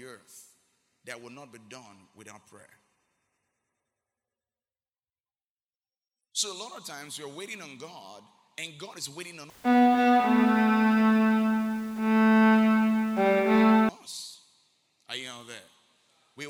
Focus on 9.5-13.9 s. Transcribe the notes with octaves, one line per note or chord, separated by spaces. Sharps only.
B3
B3
A3
A3
G3
A3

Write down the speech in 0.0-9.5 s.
earth that will not be done without prayer. So a lot of times we're waiting on God and God is waiting on